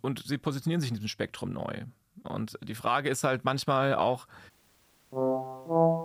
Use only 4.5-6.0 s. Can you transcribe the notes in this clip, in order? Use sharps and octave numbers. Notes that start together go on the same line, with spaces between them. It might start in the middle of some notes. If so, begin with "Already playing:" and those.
C3
E3